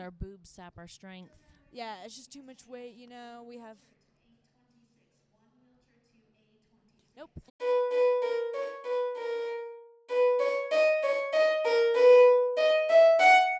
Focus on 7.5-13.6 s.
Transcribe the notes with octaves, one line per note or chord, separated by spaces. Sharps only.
B4
B4
A#4
C#5
B4
A#4
B4
C#5
D#5
C#5
D#5
A#4
B4
D#5
E5
F#5